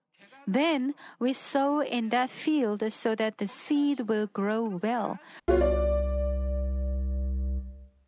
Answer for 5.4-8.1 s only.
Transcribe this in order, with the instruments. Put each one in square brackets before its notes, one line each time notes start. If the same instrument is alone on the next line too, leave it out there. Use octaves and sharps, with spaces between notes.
[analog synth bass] C2 [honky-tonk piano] F4 F#4 C#5
[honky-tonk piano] D5